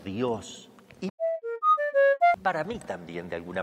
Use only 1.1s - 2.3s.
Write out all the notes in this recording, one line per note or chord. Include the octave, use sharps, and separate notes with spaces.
E5
A#4
D#6
D5
C#5
F5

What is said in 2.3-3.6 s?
para mí también de alguna